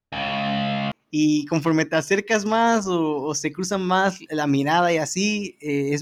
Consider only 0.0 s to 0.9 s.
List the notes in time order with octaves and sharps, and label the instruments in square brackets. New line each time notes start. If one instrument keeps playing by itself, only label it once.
[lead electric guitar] C#2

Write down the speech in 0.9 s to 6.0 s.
Y conforme te acercas más o, se cruzan más la mirada y así, eh, es